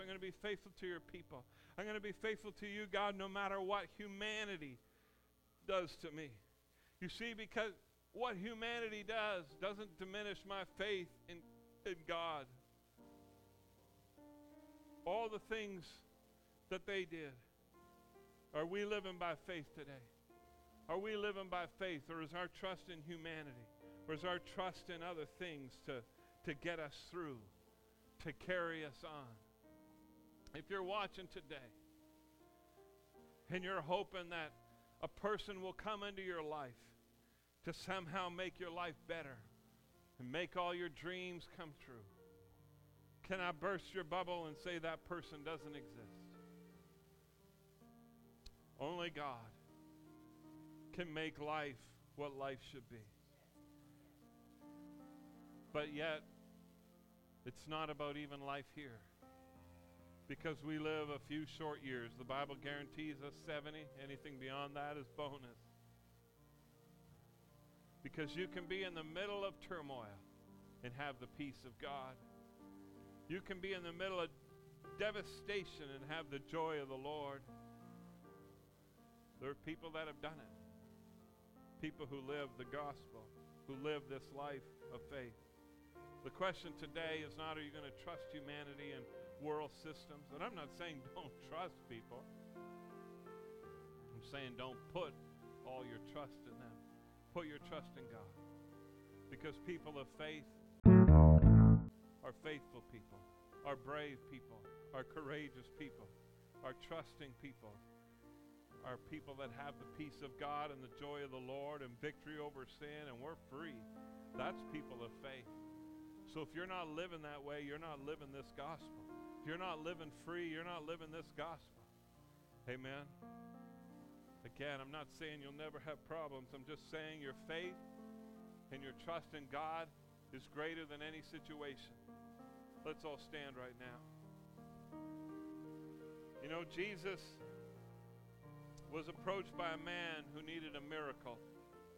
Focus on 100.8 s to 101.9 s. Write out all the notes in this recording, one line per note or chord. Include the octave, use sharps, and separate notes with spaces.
A2 F#3
D#2
A1 A2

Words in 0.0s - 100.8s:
I'm going to be faithful to your people. I'm going to be faithful to you, God, no matter what humanity does to me. You see, because what humanity does doesn't diminish my faith in, in God. All the things that they did. Are we living by faith today? Are we living by faith, or is our trust in humanity? Or is our trust in other things to, to get us through? to carry us on. If you're watching today and you're hoping that a person will come into your life to somehow make your life better and make all your dreams come true, can I burst your bubble and say that person doesn't exist? Only God can make life what life should be. But yet, it's not about even life here. Because we live a few short years. The Bible guarantees us 70. Anything beyond that is bonus. Because you can be in the middle of turmoil and have the peace of God. You can be in the middle of devastation and have the joy of the Lord. There are people that have done it. People who live the gospel, who live this life of faith. The question today is not are you going to trust humanity and world systems? And I'm not saying don't trust people. I'm saying don't put all your trust in them. Put your trust in God. Because people of faith